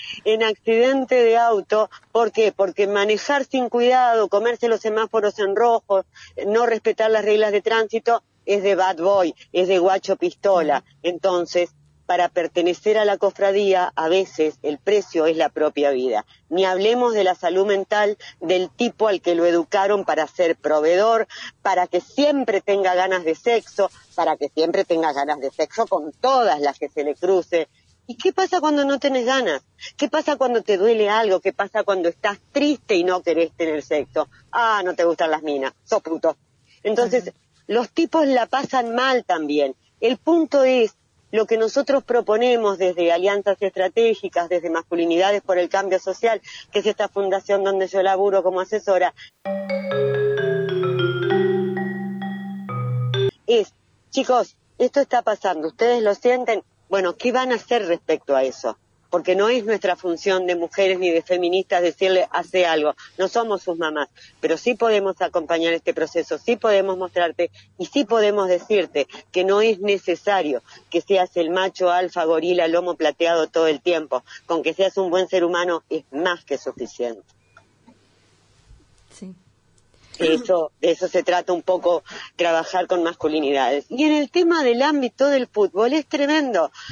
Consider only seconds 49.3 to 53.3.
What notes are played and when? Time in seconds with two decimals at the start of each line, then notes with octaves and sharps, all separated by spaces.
49.45 G3 D5
49.70 C#5
49.91 C3 G#4
50.14 G#4
50.37 E3 G4
50.69 F#4
50.83 C3
50.99 F4
51.23 G4
51.30 G3 F#4
51.77 G3
52.22 G3
52.69 B2
53.14 G4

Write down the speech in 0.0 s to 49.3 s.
en accidente de auto, ¿por qué? Porque manejar sin cuidado, comerse los semáforos en rojo, no respetar las reglas de tránsito, es de bad boy, es de guacho pistola. Entonces, para pertenecer a la cofradía, a veces el precio es la propia vida. Ni hablemos de la salud mental del tipo al que lo educaron para ser proveedor, para que siempre tenga ganas de sexo, para que siempre tenga ganas de sexo con todas las que se le cruce. ¿Y qué pasa cuando no tenés ganas? ¿Qué pasa cuando te duele algo? ¿Qué pasa cuando estás triste y no querés tener sexo? Ah, no te gustan las minas, sos puto. Entonces, los tipos la pasan mal también. El punto es lo que nosotros proponemos desde alianzas estratégicas, desde masculinidades por el cambio social, que es esta fundación donde yo laburo como asesora,